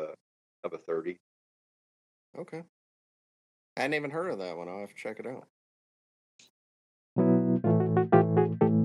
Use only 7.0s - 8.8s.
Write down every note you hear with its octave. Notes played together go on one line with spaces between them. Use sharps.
B2 F#3 B3 E4
A2 E3 A3 F4
F#4
F#4
A2 E3 A3 F4 G4
F#4 G#4
A2 E3 A3 G4 A4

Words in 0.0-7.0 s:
a of a 30. Okay. I hadn't even heard of that one. I'll have to check it out.